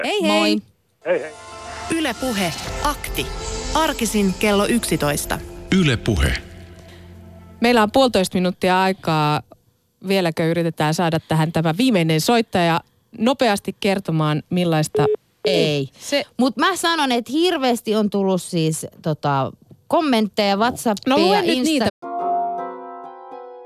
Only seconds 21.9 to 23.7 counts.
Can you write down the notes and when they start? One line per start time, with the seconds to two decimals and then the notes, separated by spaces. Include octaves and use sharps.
22.02 A#3 C#4 F4
22.18 F#3 C4 G#4 F5
22.58 C4 B4 A5 B5
23.04 G5 G#5
23.31 B4 F#5 G#5